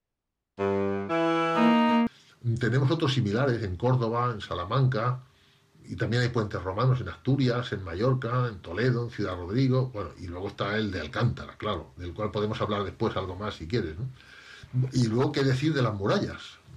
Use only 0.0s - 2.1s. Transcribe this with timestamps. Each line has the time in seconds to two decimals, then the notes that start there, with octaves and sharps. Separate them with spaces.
0.59 G2
1.09 E3 E4
1.56 A#3 D#4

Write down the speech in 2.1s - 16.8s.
Tenemos otros similares en Córdoba, en Salamanca, y también hay puentes romanos en Asturias, en Mallorca, en Toledo, en Ciudad Rodrigo, bueno, y luego está el de Alcántara, claro, del cual podemos hablar después algo más si quieres. Y luego, ¿qué decir de las murallas?